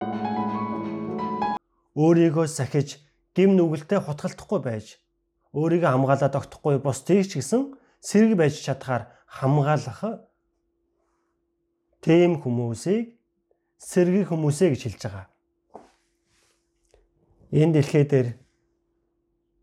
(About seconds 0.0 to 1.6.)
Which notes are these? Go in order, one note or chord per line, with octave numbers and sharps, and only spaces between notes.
A2 G#3 F#5
F#5
G#5
A2 G#3 B5
C#6
A2 E3 G#3
G#2 F#3 A3
B5
G#5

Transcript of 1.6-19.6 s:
өөрийгөө сахиж гим нүгэлтэд хутгалтахгүй байж өөрийгөө хамгаалаад огтхгүй бус тийч гэсэн сэрэг байж чадхаар хамгаалах тийм хүмүүсийг сэргийг хүмүүсээ гэж хэлж байгаа. Энэ дэлхий дээр